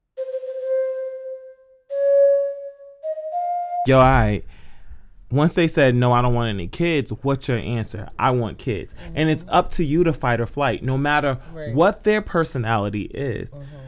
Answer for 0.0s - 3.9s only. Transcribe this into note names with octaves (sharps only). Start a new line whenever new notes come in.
C5
C5
C5
C5
C#5
D#5
F5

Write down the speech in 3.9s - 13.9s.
yo I once they said no i don't want any kids what's your answer? I want kids. And it's mm-hmm. up to you to fight or flight no matter Right. what their personality is. Mm-hmm.